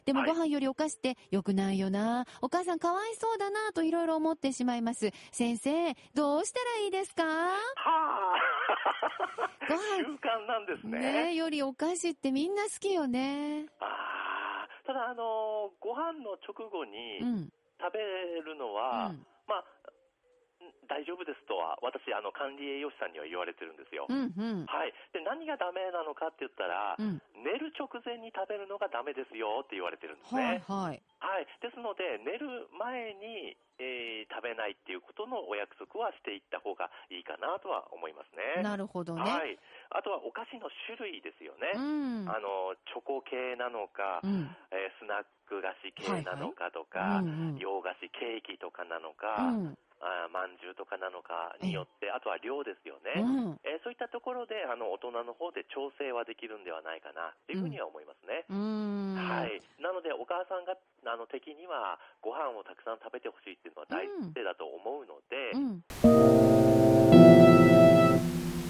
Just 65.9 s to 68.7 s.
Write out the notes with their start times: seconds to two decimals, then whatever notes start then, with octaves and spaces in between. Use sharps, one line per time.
66.04 A2 C3 A#3 D#5
67.12 E3 F3 B3 E5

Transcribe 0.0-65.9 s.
でもはいご飯よりお菓子って良くないよな。お母さんかわいそうだなといろいろ思ってしまいます。先生、どうしたらいいですか？はごあ。習飯慣なんですね。ねよりお菓子ってみんな好きよね。ああ。ただ、あのーご飯の直後にうん。食べるのは、うんまあ、ん大丈夫ですとは、私、あの、管理栄養士さんには言われてるんですよ。うん、うん。はい。で、何がダメなのかって言ったら、うん。寝る直前に食べるのがダメですよって言われてるんですね。はい、はい。はい。ですので、寝る前に、えー食べないっていうことのお約束はしていった方がいいかなとは思いますね。なるほどね。はい。あとはお菓子の種類ですよね。うん。あの、チョコ系なのか、うん。えースナック菓子系なのかとか、はいはいうんうん洋菓子、ケーキとかなのか、うん。あーまんじゅうとかなのかによって、あとは量ですよね。うん。えーそういったところで、あの、大人の方で調整はできるんではないかな、っていうふうには思いますね。うーん。はい。なので、お母さんが、あの、的には、ご飯をたくさん食べてほしいっていうのは大前提だと思うので、うん。